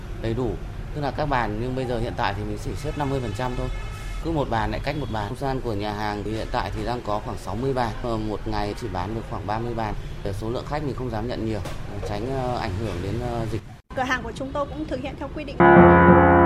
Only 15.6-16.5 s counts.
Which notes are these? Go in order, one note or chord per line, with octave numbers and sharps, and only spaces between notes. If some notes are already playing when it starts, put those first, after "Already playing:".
Already playing: C#2 F3
F2
F2